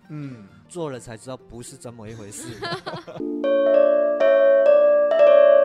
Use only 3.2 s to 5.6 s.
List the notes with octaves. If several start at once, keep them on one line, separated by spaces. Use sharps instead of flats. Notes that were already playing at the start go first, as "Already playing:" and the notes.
Already playing: A#3 D4 F4 A4
C#5
E5
D5
C#5 E5
D5
E5
D5
C#5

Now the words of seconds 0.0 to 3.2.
嗯，做了才知道不是这么一回事。